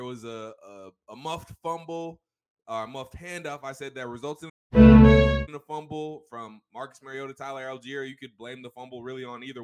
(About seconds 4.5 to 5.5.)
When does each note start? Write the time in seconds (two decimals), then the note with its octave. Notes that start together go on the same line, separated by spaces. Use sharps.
4.73 C#2 B2 A3 B4
5.04 C#5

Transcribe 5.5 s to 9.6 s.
in a fumble from Marcus Mariota, Tyler Allgeier. You could blame the fumble really on either